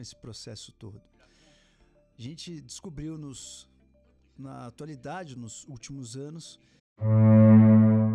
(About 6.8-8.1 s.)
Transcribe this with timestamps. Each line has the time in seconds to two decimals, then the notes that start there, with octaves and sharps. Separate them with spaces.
7.01 A2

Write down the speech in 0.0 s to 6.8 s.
esse processo todo. A gente descobriu nos, na atualidade, nos últimos anos,